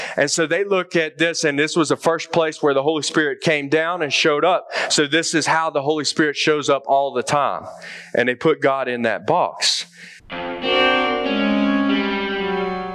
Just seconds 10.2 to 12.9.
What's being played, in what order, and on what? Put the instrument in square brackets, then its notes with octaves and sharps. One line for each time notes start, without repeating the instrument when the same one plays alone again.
[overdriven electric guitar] F2
[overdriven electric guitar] C4 [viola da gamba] D4 F#4 A#4
[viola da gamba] G#3 C4 [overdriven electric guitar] C#4
[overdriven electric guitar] G3
[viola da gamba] F#3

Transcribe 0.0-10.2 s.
And so they look at this, and this was the first place where the Holy Spirit came down and showed up. So this is how the Holy Spirit shows up all the time. And they put God in that box.